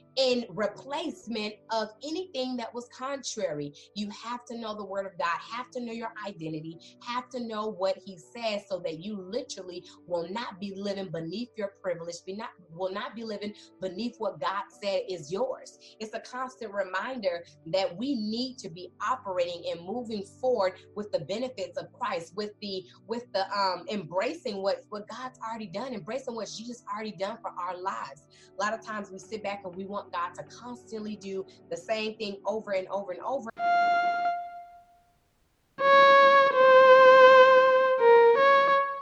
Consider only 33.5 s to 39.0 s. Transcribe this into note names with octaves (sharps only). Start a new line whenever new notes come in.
F5
C#5
C5
A#4
C#5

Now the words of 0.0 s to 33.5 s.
in replacement of anything that was contrary. You have to know the word of God, have to know your identity, have to know what he says so that you literally will not be living beneath your privilege, be not will not be living beneath what God said is yours. It's a constant reminder that we need to be operating and moving forward with the benefits of Christ, with the with the um embracing what what God's already done, embracing what Jesus already done for our lives. A lot of times we sit back and we want want God to constantly do the same thing over and over and over.